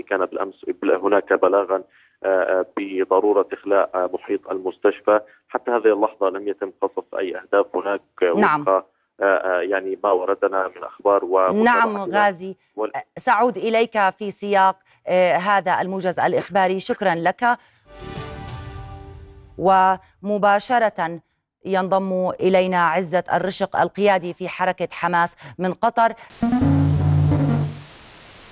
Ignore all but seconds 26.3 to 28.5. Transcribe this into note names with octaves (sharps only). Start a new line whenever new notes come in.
A#3
B3
F#2 D3 C#4
F#2 D3
G2 D3 D4
C#4
A#3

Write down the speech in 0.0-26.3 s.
كان بالامس هناك بلاغا بضرورة إخلاء محيط المستشفى. حتى هذه اللحظة لم يتم قصف أي أهداف. هناك نعم. يعني ما وردنا من أخبار نعم غازي. سأعود إليك في سياق هذا الموجز الإخباري. شكرا لك. ومباشرة ينضم إلينا عزة الرشق القيادي في حركة حماس من قطر.